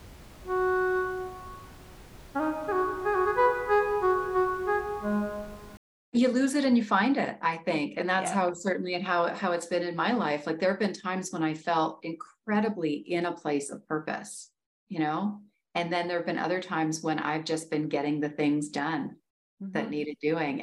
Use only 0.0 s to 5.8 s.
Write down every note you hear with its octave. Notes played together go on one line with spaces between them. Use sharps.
F#4
C#4
D#4
G#4
F#4
G#4
F#4
G#4
B4
G#4
F#4
F#4
G#4
G#3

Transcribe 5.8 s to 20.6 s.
You lose it and you find it, I think. And that's yeah. how certainly and how how it's been in my life. Like there have been times when I felt incredibly in a place of purpose, you know? And then there have been other times when I've just been getting the things done mm-hmm. that needed doing.